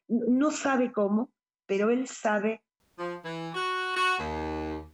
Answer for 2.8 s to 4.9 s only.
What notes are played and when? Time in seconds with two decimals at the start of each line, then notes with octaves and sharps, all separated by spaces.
2.98 F3
3.24 E3
3.54 F#4
3.96 F#4
4.19 D#2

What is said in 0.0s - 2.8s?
No sabe cómo, pero él sabe